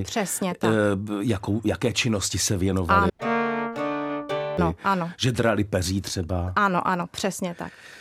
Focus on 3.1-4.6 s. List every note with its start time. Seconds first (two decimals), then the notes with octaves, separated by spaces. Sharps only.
3.22 D3 A3 A#3 D#4
3.75 D3 A3 D4 D#4
4.29 D3 A3 D4 G4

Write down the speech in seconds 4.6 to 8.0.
Ano, ano. Že drali peří třeba. Ano, ano, přesně tak.